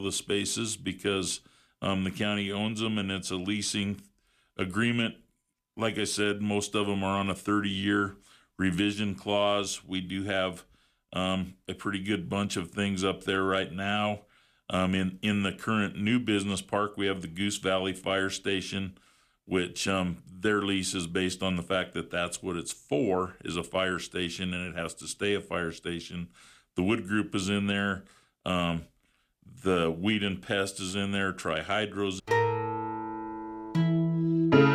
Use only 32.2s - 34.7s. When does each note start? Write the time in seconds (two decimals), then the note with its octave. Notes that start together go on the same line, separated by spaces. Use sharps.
32.28 A2 A#4
33.75 E3 E4
34.52 C#3 A3